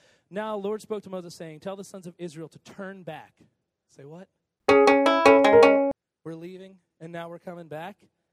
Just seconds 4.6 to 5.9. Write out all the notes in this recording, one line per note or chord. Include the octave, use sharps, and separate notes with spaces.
C#4 G#4
C#4
E4
C#4 A4
G#3
A#4
C#4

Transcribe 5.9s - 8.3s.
We're leaving, and now we're coming back.